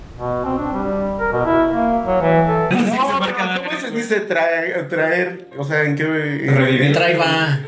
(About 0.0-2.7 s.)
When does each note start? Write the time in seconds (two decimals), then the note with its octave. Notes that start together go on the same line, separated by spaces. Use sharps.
0.15 B2
0.45 C4
0.58 D4
0.73 G3
1.19 A#4
1.32 B2
1.45 E4
1.69 A#3
2.05 F#3
2.21 E3
2.47 A4